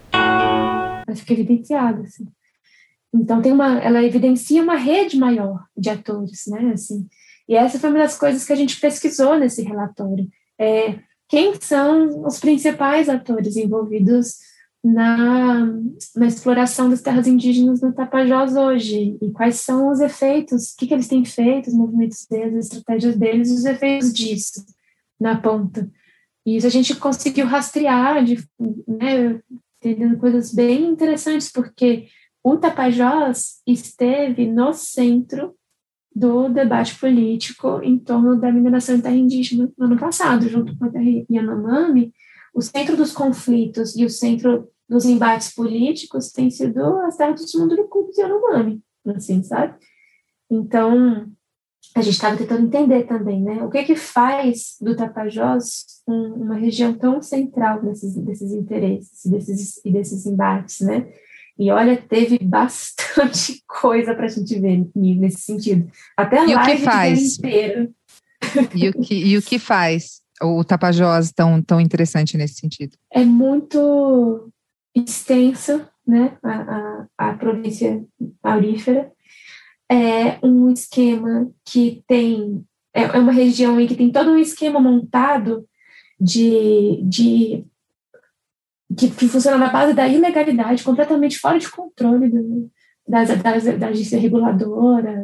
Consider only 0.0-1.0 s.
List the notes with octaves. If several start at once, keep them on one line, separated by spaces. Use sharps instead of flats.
A2 F#4
A2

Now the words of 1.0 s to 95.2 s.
ela fica evidenciada, assim. Então tem uma, ela evidencia uma rede maior de atores, né, assim. E essa foi uma das coisas que a gente pesquisou nesse relatório. É, quem são os principais atores envolvidos na, na exploração das terras indígenas no Tapajós hoje? E quais são os efeitos, o que, que eles têm feito, os movimentos deles, as estratégias deles, os efeitos disso na ponta. E isso a gente conseguiu rastrear, de, né, entendendo coisas bem interessantes, porque o Tapajós esteve no centro do debate político em torno da mineração em terra indígena no ano passado, junto com a terra Yanomami, o centro dos conflitos e o centro dos embates políticos tem sido as terras dos Mundurucus e Yanomami, assim, sabe? Então, a gente estava tentando entender também, né? O que que faz do Tapajós um, uma região tão central desses, desses interesses desses, e desses embates, né? E olha, teve bastante coisa para a gente ver nesse sentido. Até a e live o que faz? E o que, e o que faz o Tapajós tão, tão interessante nesse sentido? É muito extensa, né, a, a, a província aurífera. É um esquema que tem, é, é uma região em que tem todo um esquema montado de, de que, que funciona na base da ilegalidade, completamente fora de controle do, da, da, da agência reguladora,